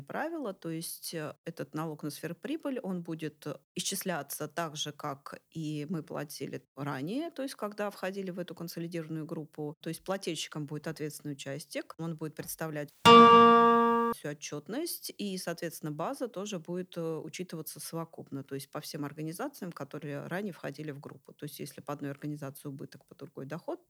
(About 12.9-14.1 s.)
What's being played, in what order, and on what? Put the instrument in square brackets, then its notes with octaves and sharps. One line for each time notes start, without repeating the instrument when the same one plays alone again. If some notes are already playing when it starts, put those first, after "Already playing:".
[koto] A#3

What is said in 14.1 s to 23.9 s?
всю отчетность, и, соответственно, база тоже будет э, учитываться совокупно, то есть по всем организациям, которые ранее входили в группу. То есть если по одной организации убыток, по другой доход,